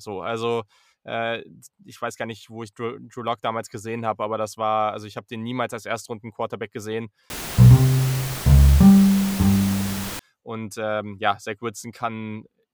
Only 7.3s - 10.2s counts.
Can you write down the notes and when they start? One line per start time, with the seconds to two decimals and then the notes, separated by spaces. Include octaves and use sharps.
7.58 B1
7.71 C3
8.46 C#2
8.80 G3
9.40 G2